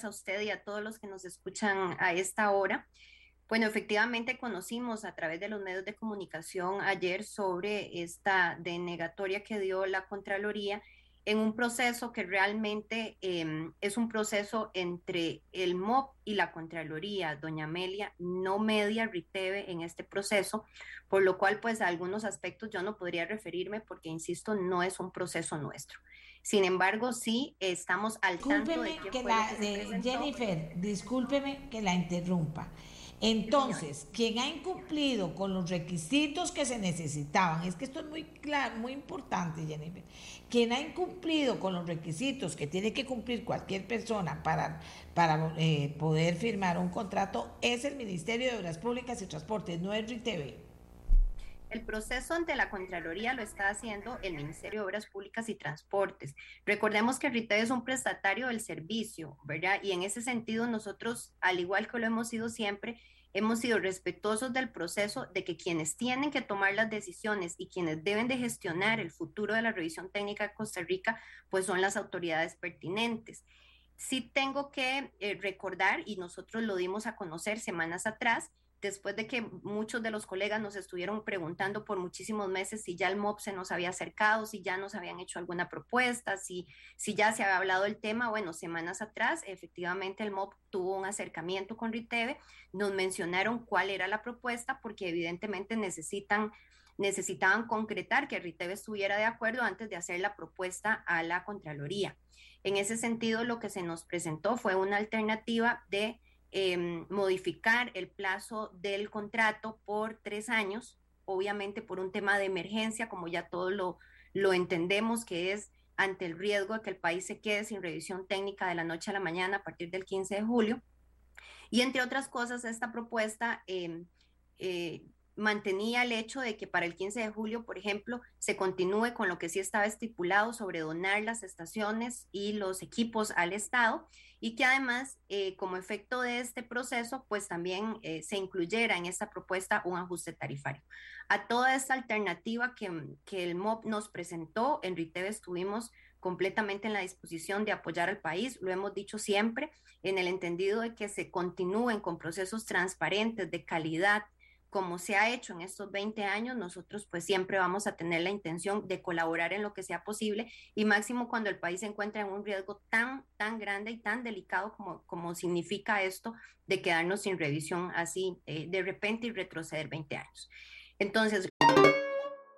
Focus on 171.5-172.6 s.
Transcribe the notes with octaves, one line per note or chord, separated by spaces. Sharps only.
A#5
C5
G4
C#5